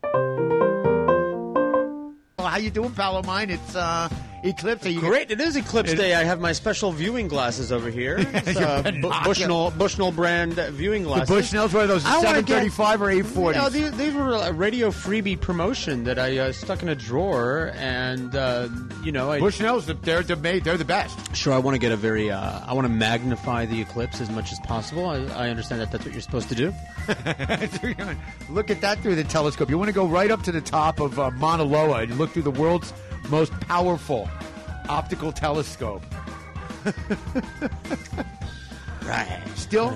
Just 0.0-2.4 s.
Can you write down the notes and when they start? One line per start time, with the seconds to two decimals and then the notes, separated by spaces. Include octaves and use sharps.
0.04 D5
0.14 C3 C5
0.37 E3 A#4
0.50 A#4
0.61 G3 C5
0.84 E2 A#4
1.08 F3 C5
1.32 A#3
1.55 D4 C5
1.74 C5